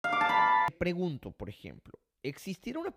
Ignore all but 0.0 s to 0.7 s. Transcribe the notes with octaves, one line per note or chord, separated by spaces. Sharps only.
F5
D6
A5
B5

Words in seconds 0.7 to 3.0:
pregunto, por ejemplo, ¿existirá una